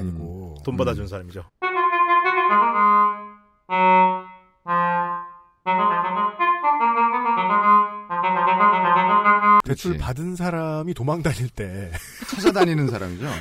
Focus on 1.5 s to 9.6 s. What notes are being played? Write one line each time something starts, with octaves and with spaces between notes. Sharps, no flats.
F#4
F4
F4
F4
F#4
F4
G#3
A#3
G#3
F#3
F3
F#3
G#3
F3
F#3
G#3
F4
D4
A#3
A#3
B3
A#3
F#3
G#3
G#3
F3
F#3
F3
F#3
G#3
F#3
F3
F#3
G#3
G#3
G#3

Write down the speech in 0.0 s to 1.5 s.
아니고 돈 받아준 사람이죠.